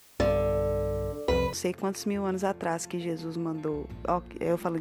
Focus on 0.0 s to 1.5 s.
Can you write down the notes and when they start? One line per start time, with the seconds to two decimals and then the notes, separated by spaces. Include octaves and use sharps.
0.20 B1 G2 D3
1.28 C2 F2 B4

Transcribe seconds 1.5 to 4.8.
sei quantos mil anos atrás que Jesus mandou, ó, eu falando